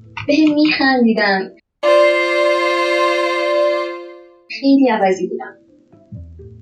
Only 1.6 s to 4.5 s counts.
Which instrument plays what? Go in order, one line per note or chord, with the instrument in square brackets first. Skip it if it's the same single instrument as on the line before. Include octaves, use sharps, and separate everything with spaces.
[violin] F4 C5 [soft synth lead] D5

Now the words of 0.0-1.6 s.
به میخندیدن.